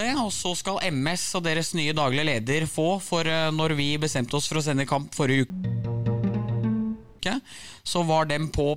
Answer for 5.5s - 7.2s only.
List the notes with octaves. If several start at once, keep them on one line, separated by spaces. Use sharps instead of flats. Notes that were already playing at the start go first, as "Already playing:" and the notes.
Already playing: F#3
A#2
A#2
A#2 G#3
A#2 G3
G#3
A#2
A3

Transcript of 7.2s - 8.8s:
uke, så var dem på